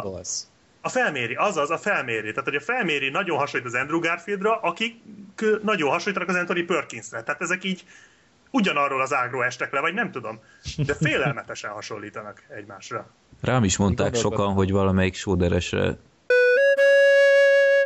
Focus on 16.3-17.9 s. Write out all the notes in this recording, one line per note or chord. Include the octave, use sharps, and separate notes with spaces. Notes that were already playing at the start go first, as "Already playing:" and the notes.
Already playing: B4
C#5
C#5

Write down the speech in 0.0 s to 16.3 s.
gondolsz? A felméri, azaz a felméri. Tehát, hogy a felméri nagyon hasonlít az Andrew Garfieldra, akik nagyon hasonlítanak az Anthony Perkinsre. Tehát ezek így ugyanarról az ágról estek le, vagy nem tudom. De félelmetesen hasonlítanak egymásra. Rám is mondták sokan, hogy valamelyik sóderesre